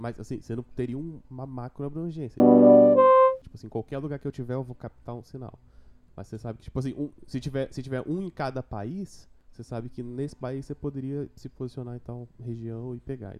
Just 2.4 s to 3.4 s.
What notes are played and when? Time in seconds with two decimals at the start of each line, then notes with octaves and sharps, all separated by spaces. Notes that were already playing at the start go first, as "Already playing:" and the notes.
Already playing: B2 G3 B3 D4
2.60 D5
2.96 C5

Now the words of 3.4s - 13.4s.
Tipo assim, qualquer lugar que eu tiver, eu vou captar um sinal. Mas você sabe que, tipo assim, um- se, tiver, se tiver um em cada país, você sabe que nesse país você poderia se posicionar em tal região e pegar e